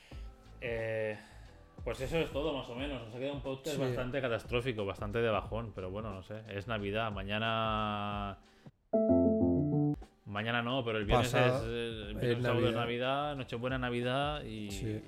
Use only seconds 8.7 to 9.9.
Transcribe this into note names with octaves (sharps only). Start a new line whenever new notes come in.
A3 E5
F2 E5
A3
F2
D3
D3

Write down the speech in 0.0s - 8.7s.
Eh, pues eso es todo, más o menos. Nos ha quedado un podcast Sí. bastante catastrófico, bastante de bajón, pero bueno, no sé. Es Navidad, mañana.